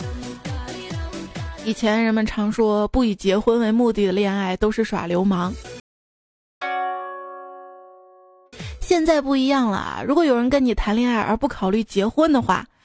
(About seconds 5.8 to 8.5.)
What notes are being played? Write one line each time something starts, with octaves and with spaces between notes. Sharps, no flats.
C#4 F#4 D5